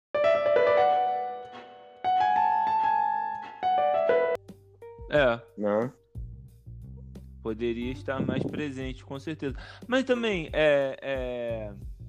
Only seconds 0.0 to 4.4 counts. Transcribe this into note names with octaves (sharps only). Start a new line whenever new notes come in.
D5
E5
E5
D5
B4
D5
F#5
F#5
G#5
A5
A5
G#5
F#5
D5
E5
B4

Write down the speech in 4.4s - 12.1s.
É. Né? Poderia estar mais presente, com certeza. Mas também é, é